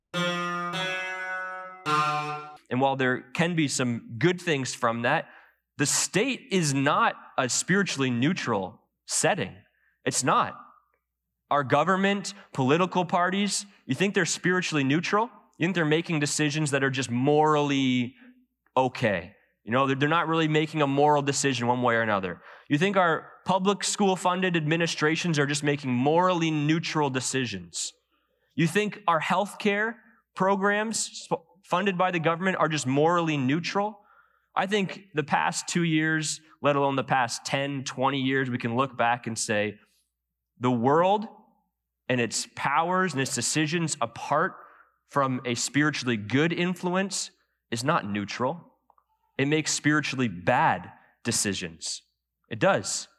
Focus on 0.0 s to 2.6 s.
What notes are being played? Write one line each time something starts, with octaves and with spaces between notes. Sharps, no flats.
F3
F#3
D3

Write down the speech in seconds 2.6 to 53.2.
And while there can be some good things from that, the state is not a spiritually neutral setting. It's not. Our government, political parties, you think they're spiritually neutral? You think they're making decisions that are just morally okay? You know, they're not really making a moral decision one way or another. You think our public school funded administrations are just making morally neutral decisions. You think our healthcare programs funded by the government are just morally neutral. I think the past two years, let alone the past 10, 20 years, we can look back and say the world and its powers and its decisions apart from a spiritually good influence is not neutral. It makes spiritually bad decisions. It does.